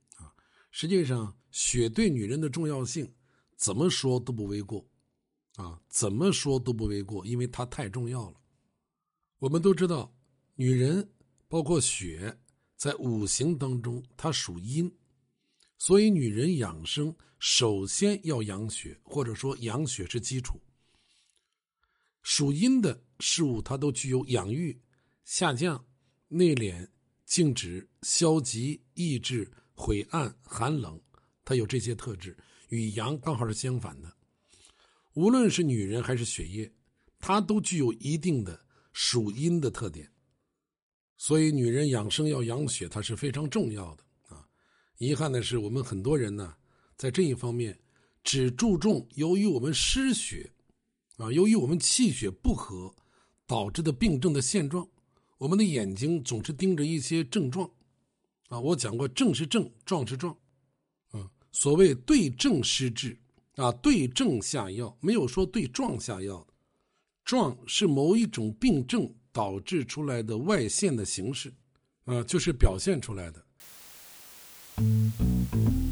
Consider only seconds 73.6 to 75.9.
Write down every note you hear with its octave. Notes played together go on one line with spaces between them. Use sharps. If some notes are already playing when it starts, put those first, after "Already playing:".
A2
B1 F#3
A1
E1 C4